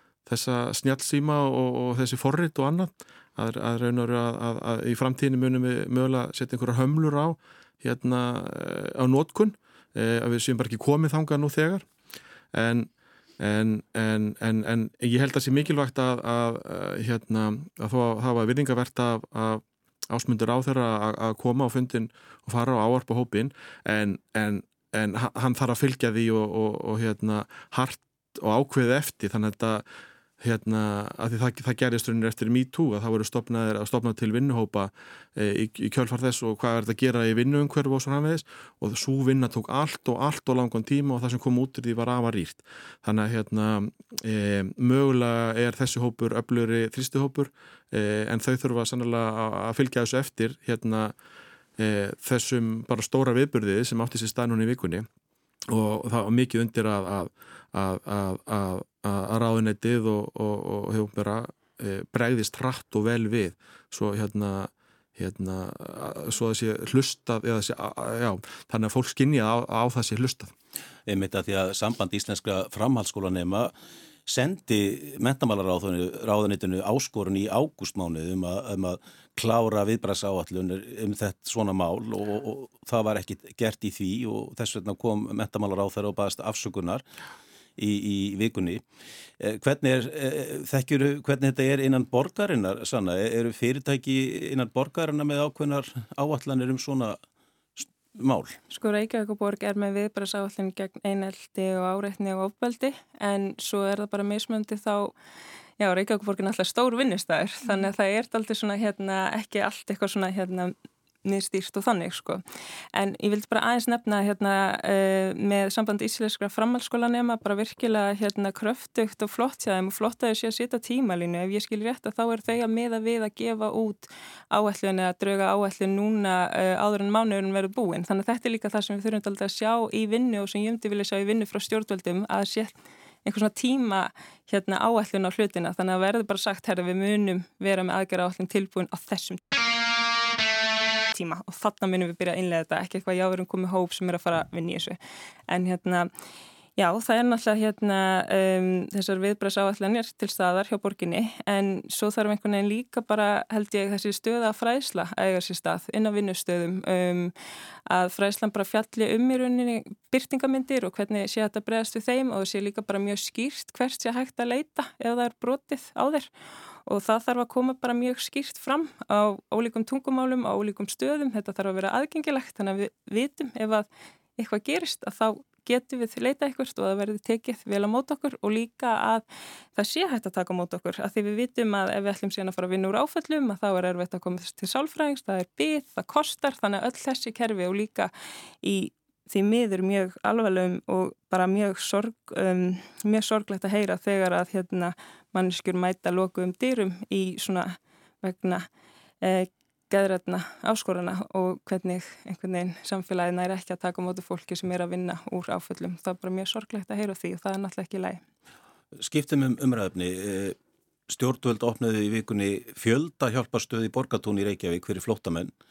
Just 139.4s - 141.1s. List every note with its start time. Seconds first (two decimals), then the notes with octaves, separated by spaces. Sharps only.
139.52 C#4
139.57 A#3
140.39 A3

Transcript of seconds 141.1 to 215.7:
tíma. Og þannig munum við byrja að innlega þetta. Ekki eitthvað jáverum komið hóp sem er að fara í þessu. En hérna Já, það er náttúrulega hérna um, þessar viðbræðsáallanir til staðar hjá borginni en svo þarf einhvern veginn líka bara held ég þessi stöða fræðsla að eiga sér stað inn á vinnustöðum um, að fræðslan bara fjalli um í rauninni byrtingamindir og hvernig sé þetta bregðast við þeim og það sé líka bara mjög skýrt hvert sé hægt að leita ef það er brotið á þeir og það þarf að koma bara mjög skýrt fram á ólíkum tungumálum, á ólíkum stöðum, þetta þarf að vera aðgengilegt þannig að við vitum ef að eitthvað gerist að þá getum við leita ekkert og það verður tekið vel á mót okkur og líka að það sé hægt að taka mót okkur. Að því við vitum að ef við ætlum síðan að fara að vinna úr áföllum að þá er erfitt að koma til sálfræðings, það er byggð, það kostar þannig að öll þessi kerfi og líka í því miður mjög alveglegum og bara mjög, sorg, um, mjög sorglegt að heyra þegar að hérna, mannskjur mæta loku um dýrum í svona vegna eh, geðrætna áskoruna og hvernig einhvern veginn samfélagina er ekki að taka mótu fólki sem er að vinna úr áföllum. Það er bara mjög sorglegt að heyra því og það er náttúrulega ekki læg. Skiptum um umræðöfni. Eh, stjórnvöld opnaði í vikunni fjölda hjálparstöði í Borgatún í Reykjavík fyrir flóttamenn.